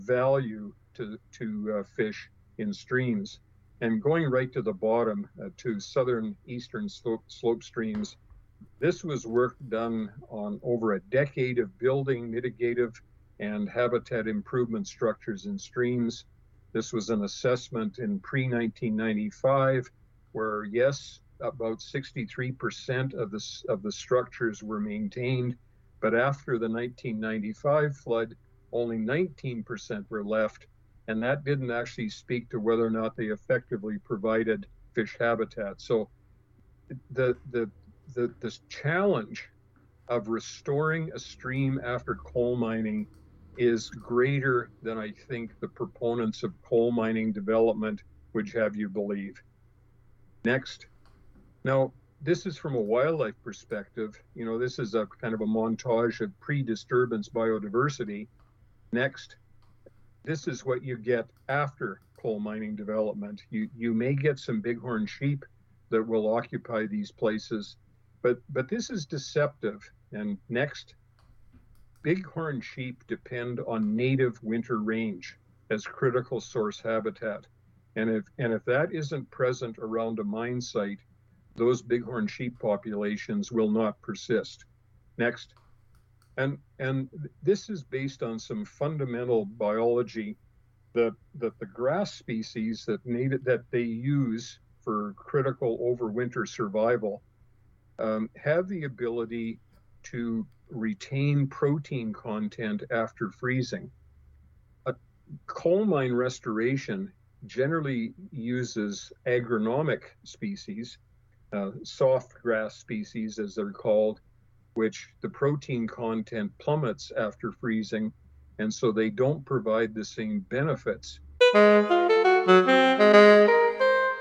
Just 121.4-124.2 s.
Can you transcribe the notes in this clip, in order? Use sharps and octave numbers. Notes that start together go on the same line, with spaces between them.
B4
G#3
F4
A4
F#4
F#3
C4
G#3
G#3
A#4
C5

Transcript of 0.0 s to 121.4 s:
value to, to uh, fish in streams. And going right to the bottom uh, to southern eastern slope, slope streams, this was work done on over a decade of building mitigative and habitat improvement structures in streams. This was an assessment in pre 1995 where, yes, about 63% of the, of the structures were maintained, but after the 1995 flood, only 19% were left, and that didn't actually speak to whether or not they effectively provided fish habitat. So the the the this challenge of restoring a stream after coal mining is greater than I think the proponents of coal mining development would have you believe. Next. Now, this is from a wildlife perspective. You know, this is a kind of a montage of pre disturbance biodiversity. Next this is what you get after coal mining development. You you may get some bighorn sheep that will occupy these places, but but this is deceptive. And next, bighorn sheep depend on native winter range as critical source habitat. And if and if that isn't present around a mine site, those bighorn sheep populations will not persist. Next, and and this is based on some fundamental biology that that the grass species that native that they use for critical overwinter survival um, have the ability to retain protein content after freezing. A coal mine restoration generally uses agronomic species, uh, soft grass species as they're called, which the protein content plummets after freezing, and so they don't provide the same benefits,